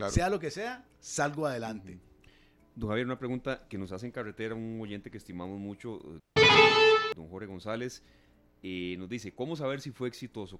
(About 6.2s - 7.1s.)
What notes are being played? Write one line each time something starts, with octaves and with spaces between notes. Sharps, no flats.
A4
B4
G#4
A4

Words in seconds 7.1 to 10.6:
don Jorge González. Eh, nos dice, ¿cómo saber si fue exitoso?